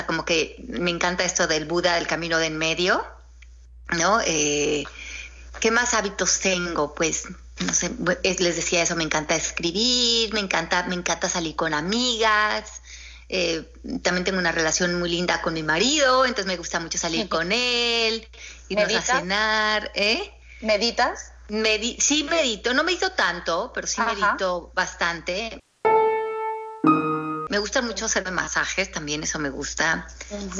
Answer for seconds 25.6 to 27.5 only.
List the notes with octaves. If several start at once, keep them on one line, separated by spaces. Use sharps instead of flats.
A4
D#3 D#6